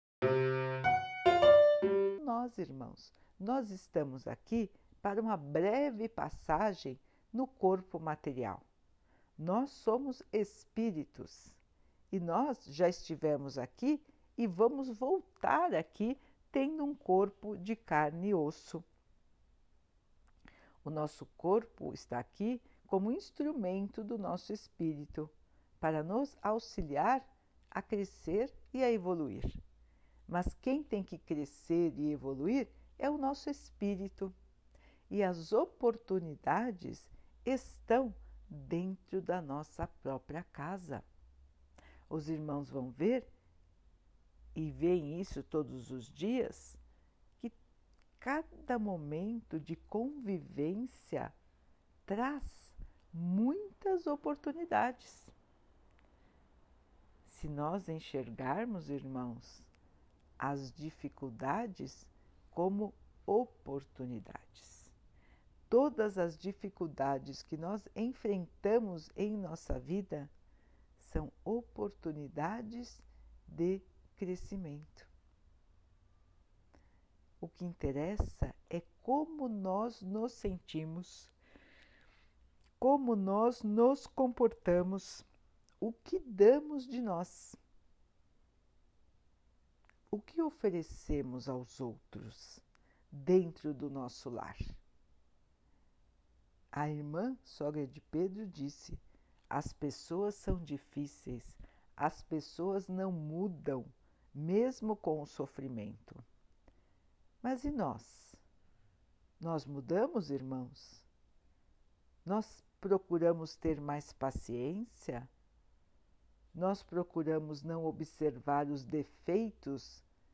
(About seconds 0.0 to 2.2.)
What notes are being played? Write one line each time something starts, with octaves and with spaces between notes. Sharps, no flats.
C3
F#5
F4
D5
G3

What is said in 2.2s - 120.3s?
nós, irmãos, nós estamos aqui para uma breve passagem no corpo material. Nós somos espíritos e nós já estivemos aqui e vamos voltar aqui tendo um corpo de carne e osso. O nosso corpo está aqui como instrumento do nosso espírito para nos auxiliar a crescer e a evoluir. Mas quem tem que crescer e evoluir é o nosso espírito. E as oportunidades estão dentro da nossa própria casa. Os irmãos vão ver e veem isso todos os dias, que cada momento de convivência traz muitas oportunidades. Se nós enxergarmos, irmãos, as dificuldades como oportunidades. Todas as dificuldades que nós enfrentamos em nossa vida são oportunidades de crescimento. O que interessa é como nós nos sentimos, como nós nos comportamos, o que damos de nós, o que oferecemos aos outros dentro do nosso lar. A irmã sogra de Pedro disse: as pessoas são difíceis, as pessoas não mudam mesmo com o sofrimento. Mas e nós? Nós mudamos, irmãos? Nós procuramos ter mais paciência? Nós procuramos não observar os defeitos